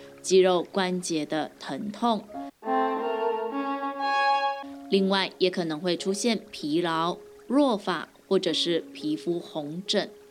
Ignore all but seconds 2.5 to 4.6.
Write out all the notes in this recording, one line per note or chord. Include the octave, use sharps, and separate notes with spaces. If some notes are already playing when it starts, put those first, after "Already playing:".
A3 C4
A3 A#4
C#4
C#5 G#5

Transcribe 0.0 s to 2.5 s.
肌肉关节的疼痛。